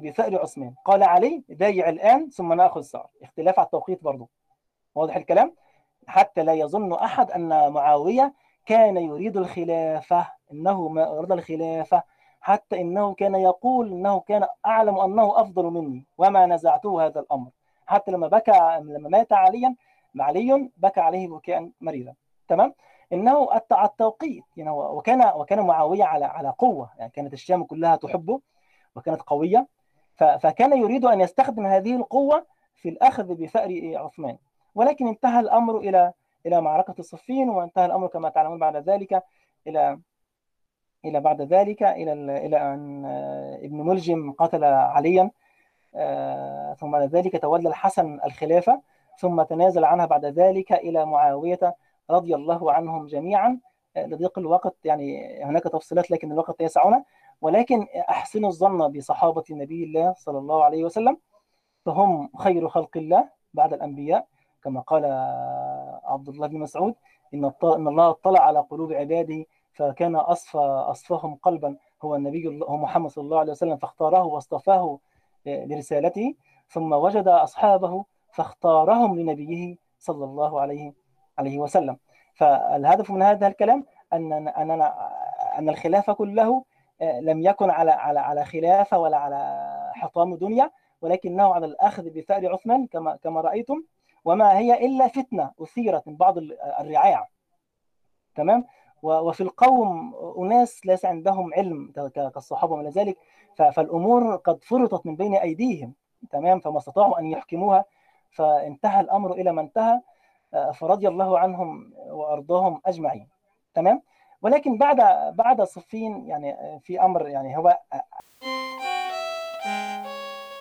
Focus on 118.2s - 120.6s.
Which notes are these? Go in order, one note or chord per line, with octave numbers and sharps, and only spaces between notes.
C4 C6
F#4 G5
E5
G#3 G5
C#5